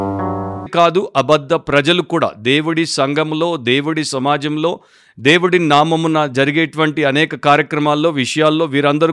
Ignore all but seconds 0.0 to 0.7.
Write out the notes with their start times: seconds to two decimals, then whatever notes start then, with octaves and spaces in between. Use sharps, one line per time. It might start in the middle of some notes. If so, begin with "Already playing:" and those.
Already playing: G2
0.19 F#3